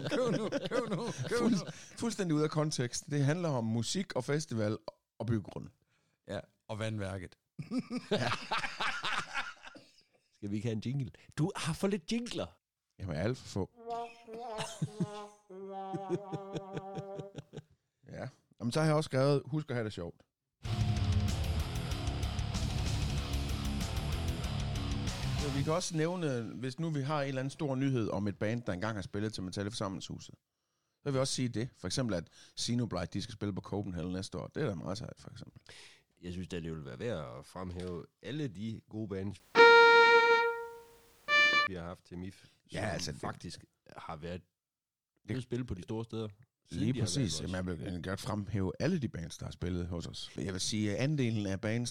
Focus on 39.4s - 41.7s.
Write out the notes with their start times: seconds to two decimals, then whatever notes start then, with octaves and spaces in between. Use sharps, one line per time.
39.56 A#4
41.29 D5